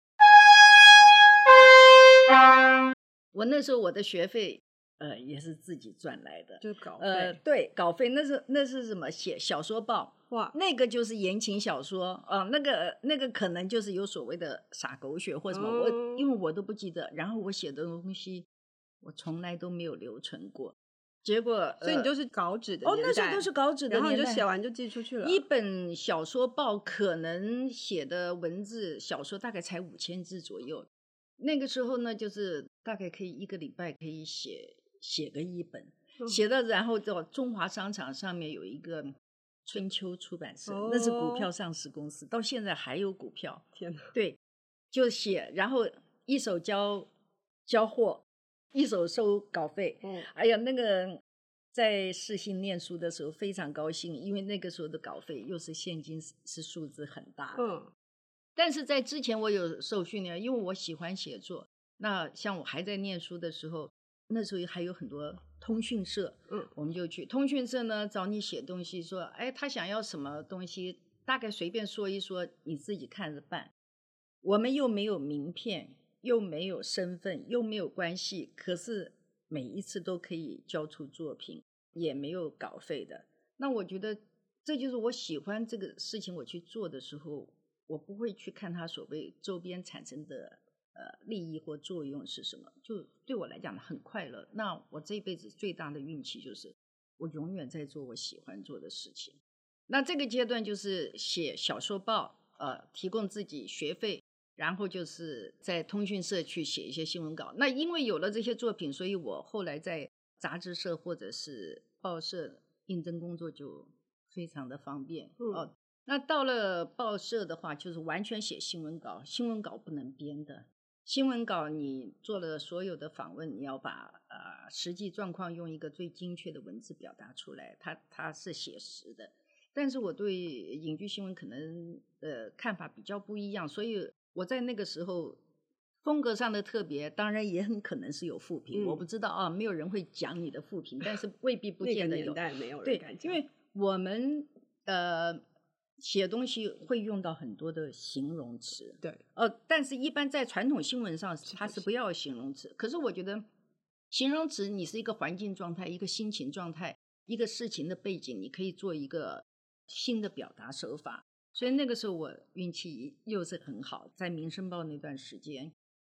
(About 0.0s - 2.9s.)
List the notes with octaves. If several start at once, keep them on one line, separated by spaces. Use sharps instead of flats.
G#5
C5
C4